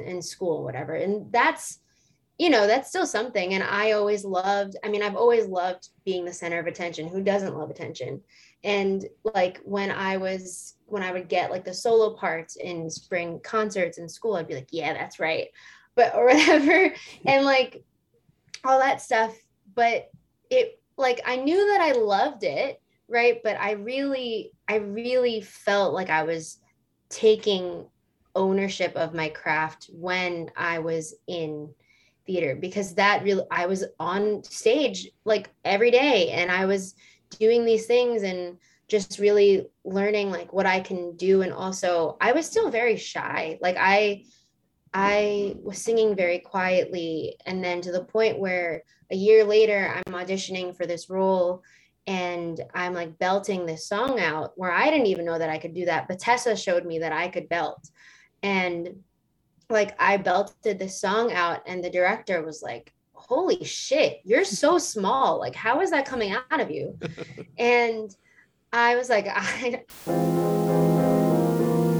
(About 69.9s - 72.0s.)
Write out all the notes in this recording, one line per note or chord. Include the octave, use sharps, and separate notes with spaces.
E3 G#3 C4 F4
E3 G#3 C4 F4
E3 G#3 C4 F4
E3 G#3 C4 F4
E3 A#3 F4
E3 A#3 F4